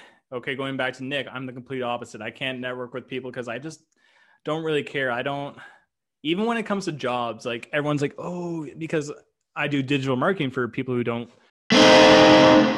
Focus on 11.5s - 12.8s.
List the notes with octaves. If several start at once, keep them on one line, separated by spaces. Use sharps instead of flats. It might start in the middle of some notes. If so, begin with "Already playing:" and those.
A3 C4 D#4